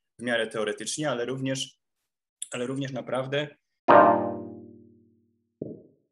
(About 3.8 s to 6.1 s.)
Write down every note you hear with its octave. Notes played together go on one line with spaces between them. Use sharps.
G2 A#2 D#4 F4